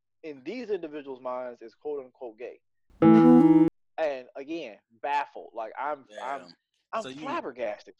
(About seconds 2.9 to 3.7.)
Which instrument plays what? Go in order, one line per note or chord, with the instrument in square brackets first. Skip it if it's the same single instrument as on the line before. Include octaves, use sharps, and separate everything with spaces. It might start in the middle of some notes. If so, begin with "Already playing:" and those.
[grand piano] E3 [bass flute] A3
[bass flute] B3
D#4